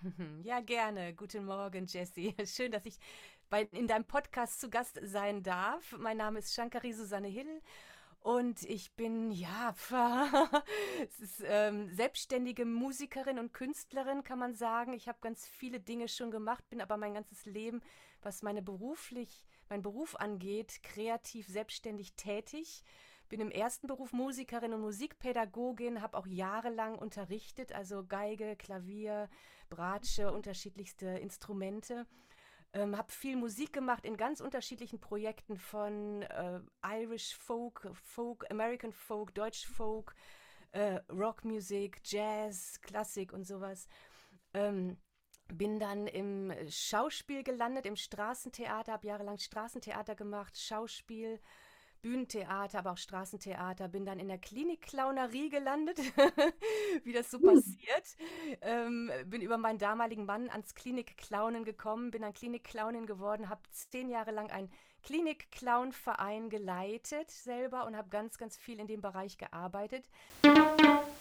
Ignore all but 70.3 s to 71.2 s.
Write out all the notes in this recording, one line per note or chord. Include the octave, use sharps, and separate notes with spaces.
D4
D#4
D#4
D4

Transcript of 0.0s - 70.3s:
Ja, gerne. Guten Morgen, Jessie. Schön, dass ich bei, in deinem Podcast zu Gast sein darf. Mein Name ist Shankari Susanne Hill und ich bin, ja, ist, ähm, selbstständige Musikerin und Künstlerin, kann man sagen. Ich habe ganz viele Dinge schon gemacht, bin aber mein ganzes Leben, was meine beruflich, mein Beruf angeht, kreativ selbstständig tätig bin im ersten Beruf Musikerin und Musikpädagogin, habe auch jahrelang unterrichtet, also Geige, Klavier, Bratsche, unterschiedlichste Instrumente. Ähm, habe viel Musik gemacht in ganz unterschiedlichen Projekten von äh, Irish Folk, Folk, American Folk, Deutsch Folk, äh, Rockmusik, Jazz, Klassik und sowas. Ähm, bin dann im Schauspiel gelandet, im Straßentheater, habe jahrelang Straßentheater gemacht, Schauspiel, Bühnentheater, aber auch Straßentheater, bin dann in der Klinikclownerie gelandet, wie das so uh. passiert. Ähm, bin über meinen damaligen Mann ans Klinikclownen gekommen, bin dann Klinikclownin geworden, habe zehn Jahre lang einen Klinikclown-Verein geleitet selber und habe ganz, ganz viel in dem Bereich gearbeitet.